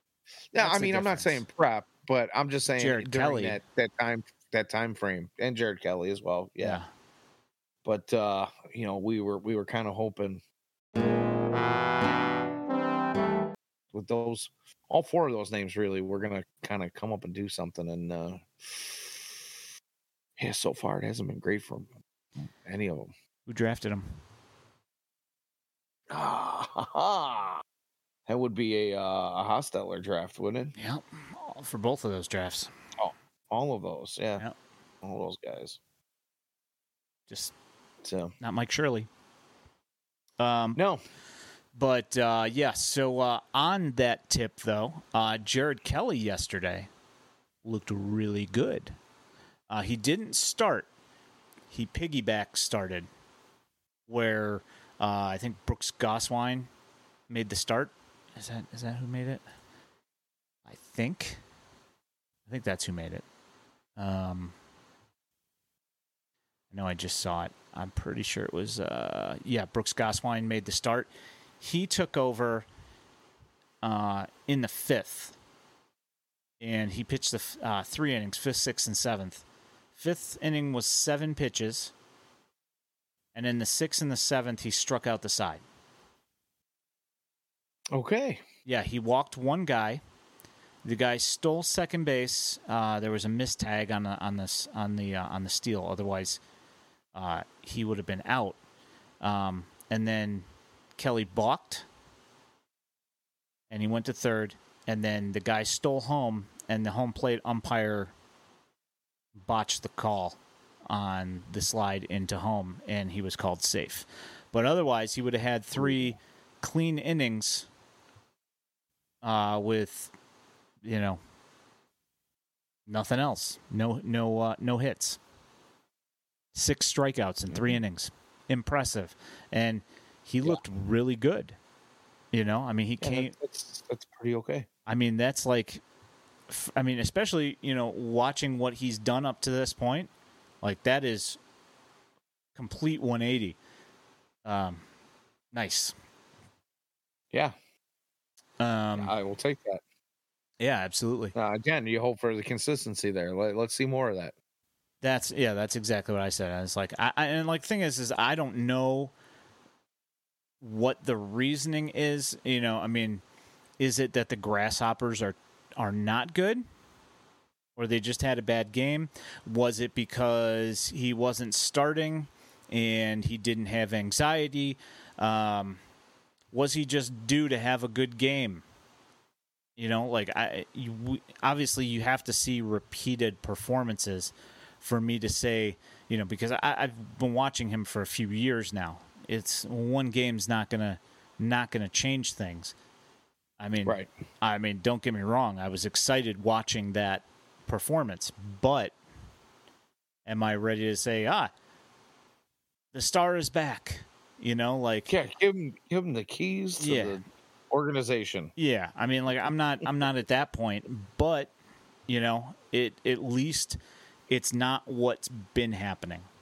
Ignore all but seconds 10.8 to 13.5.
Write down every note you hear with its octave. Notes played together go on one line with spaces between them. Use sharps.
G#1 A#2 G#3 B3
G2 B2 E3
B3 D4
E3 G3 C4
D#2 E3 G3 A3